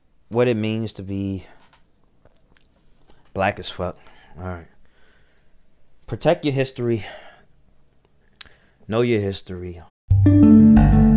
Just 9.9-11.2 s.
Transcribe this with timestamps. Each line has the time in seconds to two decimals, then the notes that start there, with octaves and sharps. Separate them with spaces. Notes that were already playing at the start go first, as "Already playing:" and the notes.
10.10 G2
10.26 D4
10.43 A3
10.60 D3
10.76 G1
10.92 A3